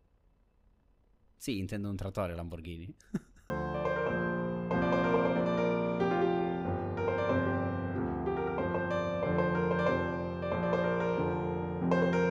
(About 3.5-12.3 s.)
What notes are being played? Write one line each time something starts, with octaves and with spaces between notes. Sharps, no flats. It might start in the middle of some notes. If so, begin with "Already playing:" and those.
Already playing: D2 D3 F3 C5
D5
C5
A#4
A#1 A#2 F3 C5
C2 A#2 F3 C5
D5
C5
A#4
C5
C5
A#1 A#2 F3 D5
D5
A#4
F1 F2 F3 G4
F4
G4
G1 F2 F3
A#4
C5
D5
G1 F2 C3 F3 C5
G4
D2 C3 F3
G4
A#4
A#4
G1 F2 F3 C5
C5
D5
F1 F2 D3 F3 C5
C5
A#4
C5
D5
F1 F2 C3 F3 C5
D5
A#1 A#2 F3 C5
D5
C5
A#4
A#4
F1 F2 D3 F3
F1 F2 C3 F3
C5
C5
A#4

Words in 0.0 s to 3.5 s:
Sì, intendo un trattore Lamborghini.